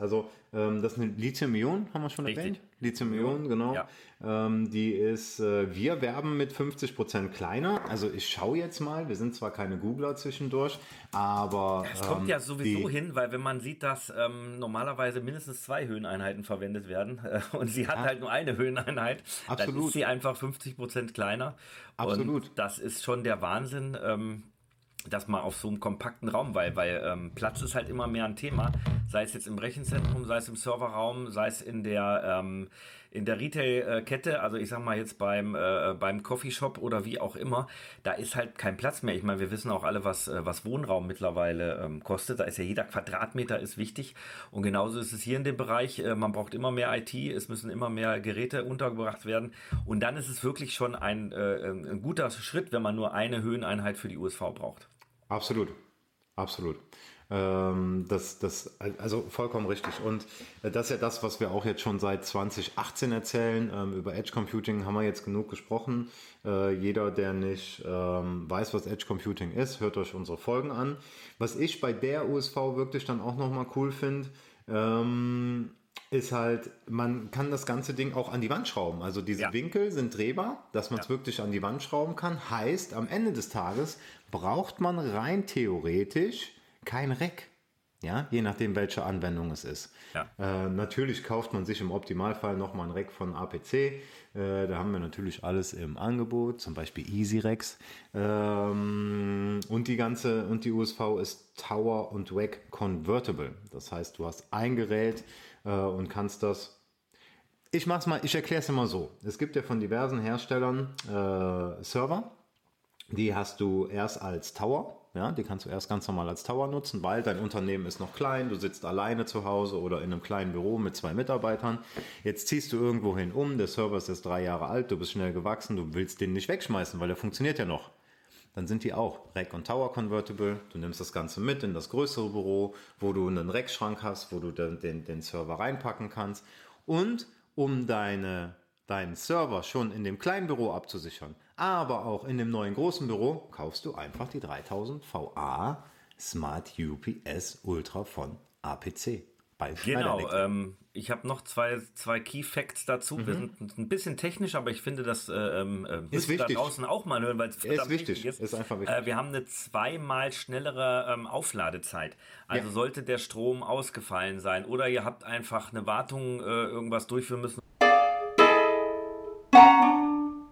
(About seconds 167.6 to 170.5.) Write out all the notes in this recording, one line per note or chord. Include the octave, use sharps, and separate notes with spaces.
G#4 D5 F5
E4 G#4 A4 D#5
C#4 F#5 A#5
D4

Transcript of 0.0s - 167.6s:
Also, ähm, das ist eine Lithium-Ion, haben wir schon Richtig. erwähnt? Lithium-Ion, genau. Ja. Ähm, die ist, äh, wir werben mit 50% kleiner. Also, ich schaue jetzt mal, wir sind zwar keine Googler zwischendurch, aber. Es kommt ähm, ja sowieso die, hin, weil wenn man sieht, dass ähm, normalerweise mindestens zwei Höheneinheiten verwendet werden äh, und sie hat halt nur eine Höheneinheit, Absolut. Ist sie einfach 50 Prozent kleiner. Absolut. Und das ist schon der Wahnsinn. Ähm, dass man auf so einem kompakten Raum, weil, weil ähm, Platz ist halt immer mehr ein Thema, sei es jetzt im Rechenzentrum, sei es im Serverraum, sei es in der ähm, in der Retail-Kette, also ich sag mal jetzt beim äh, beim Coffeeshop oder wie auch immer, da ist halt kein Platz mehr. Ich meine, wir wissen auch alle, was äh, was Wohnraum mittlerweile ähm, kostet. Da ist ja jeder Quadratmeter ist wichtig und genauso ist es hier in dem Bereich. Äh, man braucht immer mehr IT, es müssen immer mehr Geräte untergebracht werden und dann ist es wirklich schon ein, äh, ein guter Schritt, wenn man nur eine Höheneinheit für die USV braucht. Absolut, absolut. Ähm, das, das, also vollkommen richtig. Und äh, das ist ja das, was wir auch jetzt schon seit 2018 erzählen. Ähm, über Edge Computing haben wir jetzt genug gesprochen. Äh, jeder, der nicht ähm, weiß, was Edge Computing ist, hört euch unsere Folgen an. Was ich bei der USV wirklich dann auch nochmal cool finde, ähm, ist halt, man kann das ganze Ding auch an die Wand schrauben. Also diese Ja. Winkel sind drehbar, dass man es Ja. wirklich an die Wand schrauben kann. Heißt, am Ende des Tages braucht man rein theoretisch kein Rack. Ja, je nachdem, welche Anwendung es ist. Ja. Äh, natürlich kauft man sich im Optimalfall nochmal ein Rack von APC. Äh, da haben wir natürlich alles im Angebot, zum Beispiel Easy Racks. Ähm, und die ganze, und die USV ist Tower und Rack Convertible. Das heißt, du hast ein Gerät äh, und kannst das ich mach's mal, ich erkläre es immer so. Es gibt ja von diversen Herstellern äh, Server, die hast du erst als Tower, ja, die kannst du erst ganz normal als Tower nutzen, weil dein Unternehmen ist noch klein, du sitzt alleine zu Hause oder in einem kleinen Büro mit zwei Mitarbeitern. Jetzt ziehst du irgendwo hin um, der Server ist jetzt drei Jahre alt, du bist schnell gewachsen, du willst den nicht wegschmeißen, weil der funktioniert ja noch. Dann sind die auch Rack und Tower Convertible. Du nimmst das Ganze mit in das größere Büro, wo du einen Rackschrank hast, wo du den, den, den Server reinpacken kannst. Und um deine, deinen Server schon in dem kleinen Büro abzusichern, aber auch in dem neuen großen Büro, kaufst du einfach die 3000 VA Smart UPS Ultra von APC. Bei Genau, ähm, ich habe noch zwei, zwei Key Facts dazu. Wir sind ein bisschen technisch, aber ich finde, das äh, ähm, äh, müsst ihr da draußen auch mal hören, weil es verdammt wichtig. ist. Ist einfach wichtig. Äh, wir haben eine zweimal schnellere ähm, Aufladezeit. Also Ja. sollte der Strom ausgefallen sein oder ihr habt einfach eine Wartung äh, irgendwas durchführen müssen